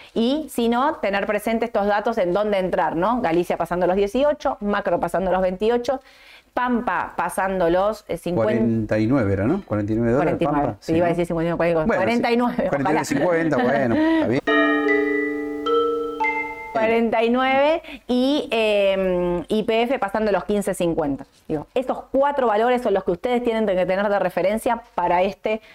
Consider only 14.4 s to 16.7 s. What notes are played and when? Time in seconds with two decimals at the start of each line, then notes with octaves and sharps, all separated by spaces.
14.47 D4 A4 E5 E6 A#6
14.84 G#4 B6
15.66 A#4 E6 G7
16.20 A5 C7